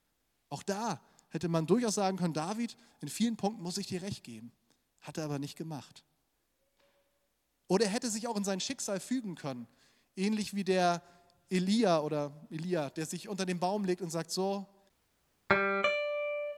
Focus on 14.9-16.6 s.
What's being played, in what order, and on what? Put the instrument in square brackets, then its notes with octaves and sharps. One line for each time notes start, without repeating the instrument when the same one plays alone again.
[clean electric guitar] G3
D5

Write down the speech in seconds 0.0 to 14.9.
Auch da hätte man durchaus sagen können, David, in vielen Punkten muss ich dir recht geben. Hat er aber nicht gemacht. Oder er hätte sich auch in sein Schicksal fügen können. Ähnlich wie der Elia oder Elia, der sich unter den Baum legt und sagt, so,